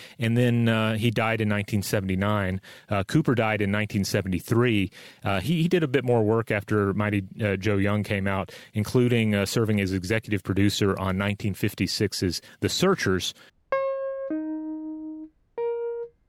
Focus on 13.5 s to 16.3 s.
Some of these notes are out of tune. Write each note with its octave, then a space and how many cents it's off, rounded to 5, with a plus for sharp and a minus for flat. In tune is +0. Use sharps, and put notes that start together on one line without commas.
C#5 -45
D#4 +5
A#4 +15